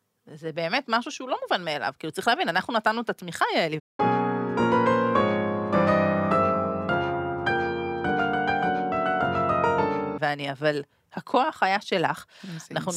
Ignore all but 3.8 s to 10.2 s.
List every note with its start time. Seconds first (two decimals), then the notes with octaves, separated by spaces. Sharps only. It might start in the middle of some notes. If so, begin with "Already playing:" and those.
3.99 B2 F#3 A#3 C#4 G#4 G#5
4.57 A#2 F3 A#3 C#4 A#4 A#5
4.72 B4 B5
4.86 C5 C6
5.15 G#2 F3 G#3 C4 C#5 C#6
5.73 G2 E3 G3 C4 D5 D6
5.87 D#5 D#6
6.31 F#2 D#3 G#3 C4 E5 E6
6.89 F2 C#3 F3 F5 F6
7.46 F2 C#3 F3 A#3 G5 G6
8.04 D3 G3 A#3 F#5 F#6
8.19 F5 F6
8.33 F#5 F#6
8.47 G5 G6
8.62 D3 F#3 A#3 C#4 F#5 F#6
8.92 E5 E6
9.06 F#5 F#6
9.20 F#2 C#3 F3 A#3 F5 F6
9.35 E5 E6
9.49 D#5 D#6
9.64 A#4 A#5
9.78 D3 G3 A#3 C#4 A4 A5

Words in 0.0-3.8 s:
זה באמת משהו שהוא לא מובן מאליו, כאילו צריך להבין, אנחנו נתנו את התמיכה יעלי